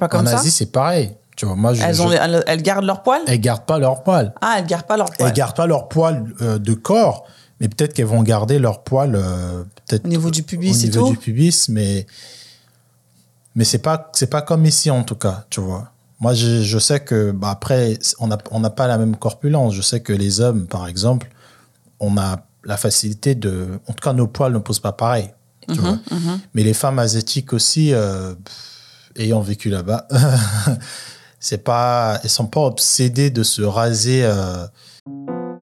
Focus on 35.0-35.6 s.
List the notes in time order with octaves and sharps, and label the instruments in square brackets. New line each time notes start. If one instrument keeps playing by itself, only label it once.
[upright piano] C#3
F3 B3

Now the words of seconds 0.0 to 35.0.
pas comme en ça Asie, c'est pareil. Tu vois, moi, je, elles, je- ont, elles, elles gardent leur poil? Elles gardent pas leur poil. Ah, elles gardent pas leur poil. Elles gardent pas leur poil euh, de corps, mais peut-être qu'elles vont garder leur poil peut-être Au niveau du pubis au et niveau tout du pubis, mais mais c'est pas c'est pas comme ici en tout cas, tu vois. Moi, je, je sais que bah, après on n'a on pas la même corpulence. Je sais que les hommes, par exemple, on a la facilité de, en tout cas, nos poils ne posent pas pareil, Mhm, vois. Mais les femmes asiatiques aussi, euh, ayant vécu là-bas, c'est pas, elles sont pas obsédées de se raser euh,